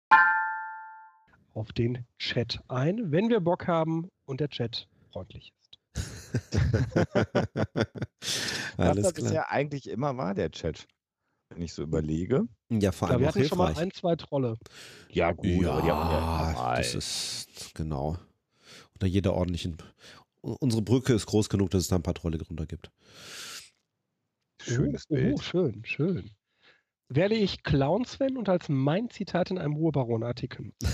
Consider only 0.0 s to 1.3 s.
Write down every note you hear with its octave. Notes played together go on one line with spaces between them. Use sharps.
A5 C6 F6 G6 A6